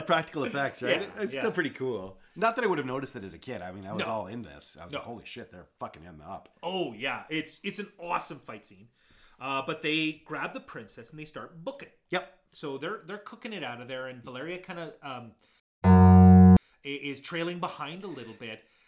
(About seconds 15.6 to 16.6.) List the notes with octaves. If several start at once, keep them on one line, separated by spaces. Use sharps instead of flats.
F#2